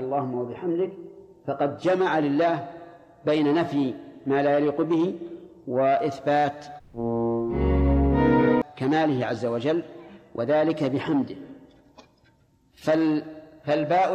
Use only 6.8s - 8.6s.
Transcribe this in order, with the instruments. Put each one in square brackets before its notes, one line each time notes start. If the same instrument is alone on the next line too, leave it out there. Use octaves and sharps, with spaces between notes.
[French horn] A#2
[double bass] C#2 [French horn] C#3 [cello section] F#3 A#3
[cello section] B2 D#4 A#4 [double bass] B3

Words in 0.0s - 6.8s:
اللهم وبحمدك فقد جمع لله بين نفي ما لا يليق به وإثبات